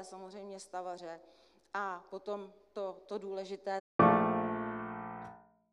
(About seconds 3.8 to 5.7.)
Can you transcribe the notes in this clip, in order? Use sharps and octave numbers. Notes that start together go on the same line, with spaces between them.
A#1 F3 A3 D5 C#6 D6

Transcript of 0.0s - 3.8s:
samozřejmě stavaře a potom to, to důležité